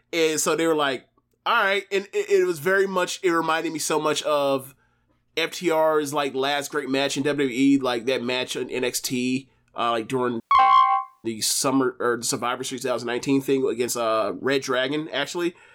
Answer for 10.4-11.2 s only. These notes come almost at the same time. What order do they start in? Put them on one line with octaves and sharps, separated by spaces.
C#6 C6 G5